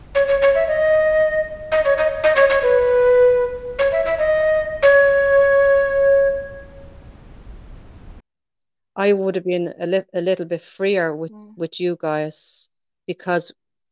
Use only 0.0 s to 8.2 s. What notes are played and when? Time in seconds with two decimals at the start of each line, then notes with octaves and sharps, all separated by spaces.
0.15 C#5
0.28 C#5
0.42 C#5
0.55 E5
0.68 D#5
1.72 D#5
1.85 C#5
1.98 D#5
2.24 D#5
2.36 C#5
2.50 C#5
2.63 B4
3.79 C#5
3.92 E5
4.05 E5
4.19 D#5
4.83 C#5